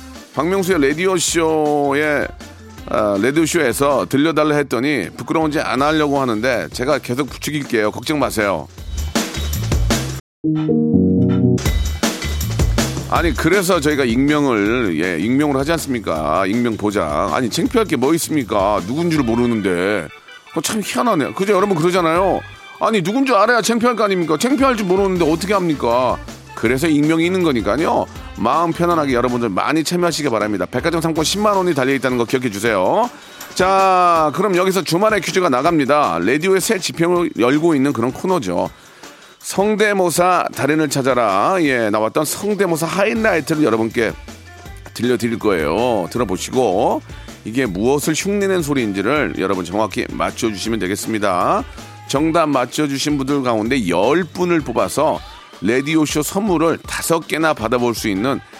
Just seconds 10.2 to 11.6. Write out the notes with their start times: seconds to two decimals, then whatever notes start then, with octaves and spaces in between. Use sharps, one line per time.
10.44 D#3
10.69 A#3
10.93 F#2
11.18 B2
11.42 B2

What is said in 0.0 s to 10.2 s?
박명수의 라디오 쇼에 아, 라디오 쇼에서 들려달라 했더니 부끄러운지 안 하려고 하는데 제가 계속 부추길게요. 걱정 마세요.